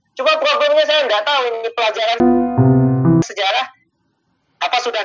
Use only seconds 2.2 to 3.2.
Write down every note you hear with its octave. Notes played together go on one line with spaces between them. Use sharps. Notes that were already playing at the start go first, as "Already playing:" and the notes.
Already playing: B3 F4
C3
E3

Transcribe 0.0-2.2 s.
Cuma problemnya saya nggak tahu ini pelajaran